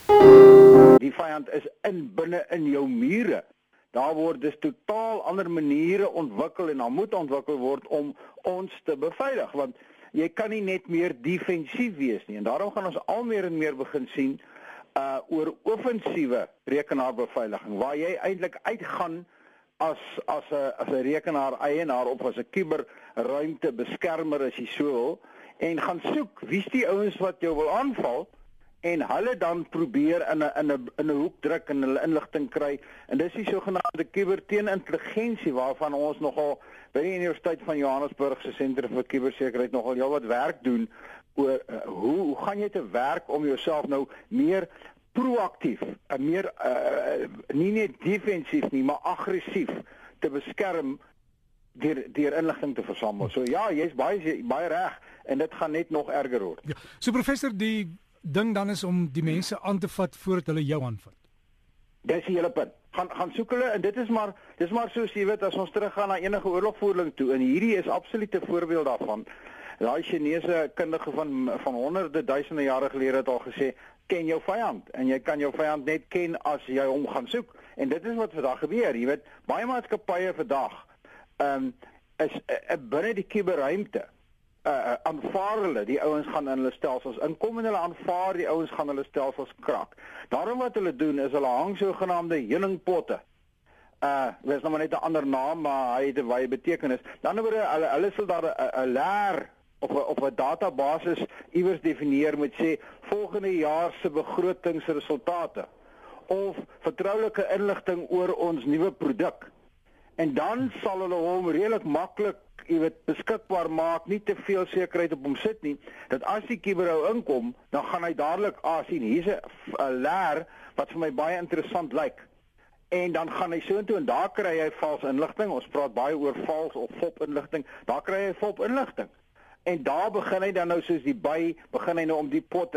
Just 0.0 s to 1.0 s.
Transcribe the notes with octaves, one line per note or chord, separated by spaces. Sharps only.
G#4
D3 F3 C4 D#4 G4
D3 F3 C4 D#4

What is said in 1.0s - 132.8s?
Die vyand is in binne in jou mure. Daar word dus totaal ander maniere ontwikkel en dan moet ontwikkel word om ons te beveilig want jy kan nie net meer defensief wees nie en daarom gaan ons al meer en meer begin sien uh oor offensiewe rekenaarbeveiliging waar jy eintlik uitgaan as as 'n as 'n rekenaar eienaar of as 'n kuberruimte beskermer as jy so wil en gaan soek wie's die ouens wat jou wil aanval en hulle dan probeer in 'n in 'n in 'n hoek druk en hulle inligting kry. En dis die sogenaamde kuberteenintelligensie waarvan ons nogal by die Universiteit van Johannesburg se sentrum vir kubersekerheid nogal heelwat werk doen oor uh, hoe hoe gaan jy te werk om jouself nou meer proaktief, meer uh, nie net defensief nie, maar aggressief te beskerm deur deur inligting te versamel. So ja, jy's baie baie reg en dit gaan net nog erger word. Ja. So professor, die ding dan is om die mense aan te vat voordat hulle jou aanvat. Dis die hele punt. Gaan gaan soek hulle en dit is maar dis maar soos jy weet as ons teruggaan na enige oorlogvoering toe en hierdie is absolute voorbeeld daarvan. Daai Chinese kundige van van honderde duisende jare gelede het al gesê ken jou vyand en jy kan jou vyand net ken as jy hom gaan soek. En dit is wat vandag gebeur jy weet. Baie maatskappye vandag um, is uh, binne die kuberruimte uh, aanvaar hulle die ouens gaan in hulle stelsels inkom en hulle aanvaar die ouens gaan hulle stelsels krak. Daarom wat hulle doen is hulle hang sogenaamde heuningpotte. Uh dis nou maar net 'n ander naam maar hy het 'n baie betekenis. Dan word hulle hulle sal daar 'n leer of op 'n database iewers definieer met sê volgende jaar se begrotingsresultate of vertroulike inligting oor ons nuwe produk. En dan sal hulle hom redelik maklik, jy weet, beskikbaar maak, nie te veel sekerheid op hom sit nie, dat as die kiberhou inkom, dan gaan hy dadelik ah sien, hier's 'n leer wat vir my baie interessant lyk. En dan gaan hy soontoe en daar kry hy vals inligting. Ons praat baie oor vals of fop inligting. Daar kry hy fop inligting En daar begin hy dan nou soos die by, begin hy nou om die pot